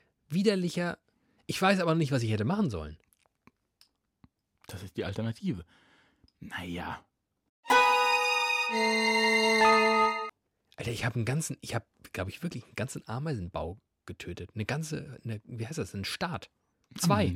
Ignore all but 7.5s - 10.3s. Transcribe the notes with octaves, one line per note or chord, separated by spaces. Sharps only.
B4 G#5 A#5 B5 D#6
A3 A#5 C7
A5 D#6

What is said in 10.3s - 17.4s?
Alter, ich habe einen ganzen, ich habe, glaube ich, wirklich einen ganzen Ameisenbau getötet. Eine ganze, eine, wie heißt das? Ein Staat. Zwei.